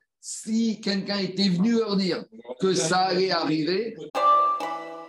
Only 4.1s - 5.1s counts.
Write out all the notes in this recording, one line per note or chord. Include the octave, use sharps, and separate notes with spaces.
E3 G4 C5 D5
E3 B5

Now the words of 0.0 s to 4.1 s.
si quelqu'un était venu leur dire que ça allait arriver,